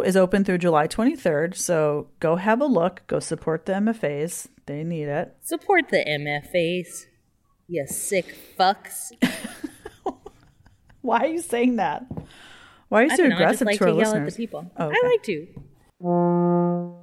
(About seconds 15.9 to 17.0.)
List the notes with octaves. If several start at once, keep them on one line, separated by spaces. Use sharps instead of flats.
F3